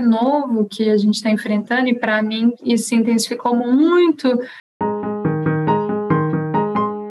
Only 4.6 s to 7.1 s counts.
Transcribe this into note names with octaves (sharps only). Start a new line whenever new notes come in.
G#3 A#5
G#3
D#3
D#3
G#3 A#5
G#3
D#3 C6
D#3
G#3 A#5
G#3 C6